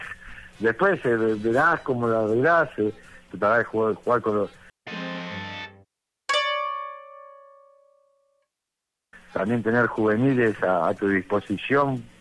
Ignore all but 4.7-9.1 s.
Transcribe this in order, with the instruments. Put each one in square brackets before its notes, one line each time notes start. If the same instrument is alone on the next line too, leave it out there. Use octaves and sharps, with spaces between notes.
[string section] F3 G#3 C4 [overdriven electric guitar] A4 D#5
[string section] G2
[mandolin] C#5 D5